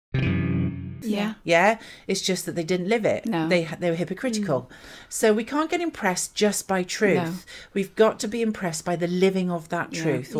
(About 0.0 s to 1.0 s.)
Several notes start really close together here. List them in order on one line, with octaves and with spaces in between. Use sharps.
C3 D#3 E3 F#2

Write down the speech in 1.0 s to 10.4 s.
Yeah. Yeah, it's just that they didn't live it. No. They they were hypocritical. Mm. So we can't get impressed just by truth. We've got to be impressed by the living of that truth Yeah.